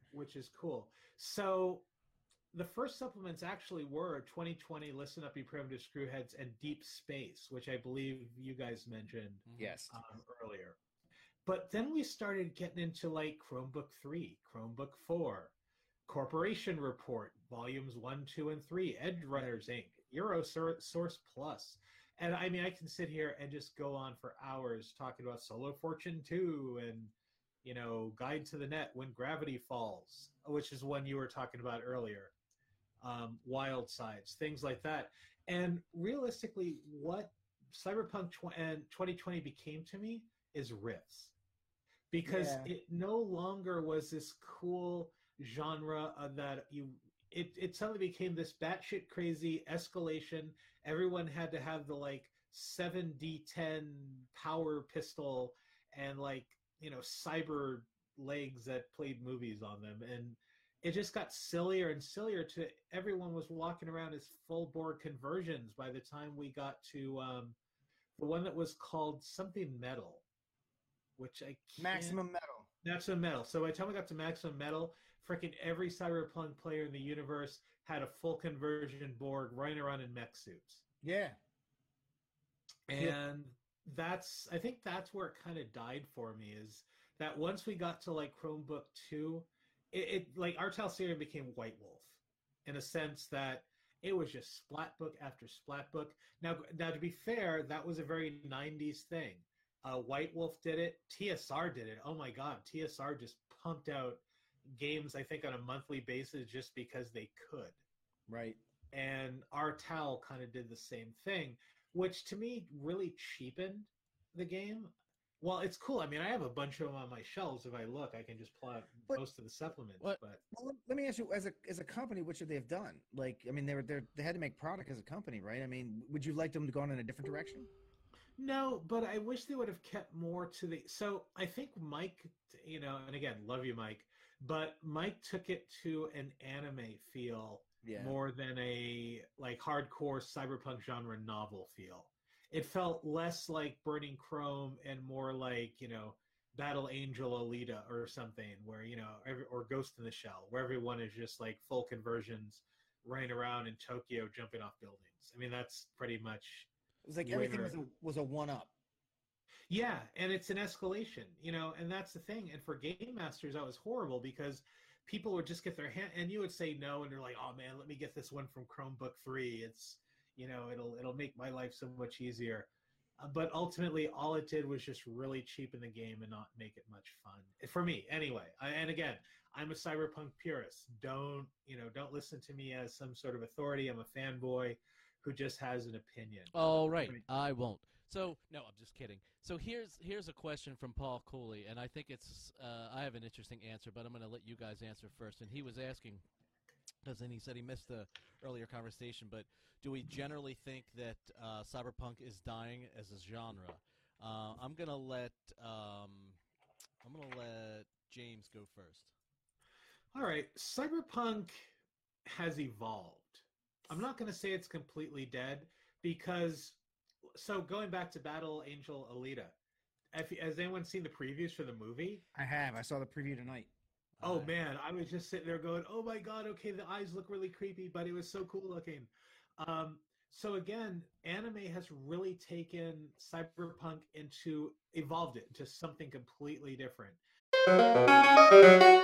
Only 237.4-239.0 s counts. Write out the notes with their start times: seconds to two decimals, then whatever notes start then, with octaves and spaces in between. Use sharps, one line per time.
237.53 C5
237.66 F#3
237.78 A#3
237.94 B2
238.07 C#4
238.23 C#4
238.36 D#5
238.51 G3
238.63 F#3
238.81 F#4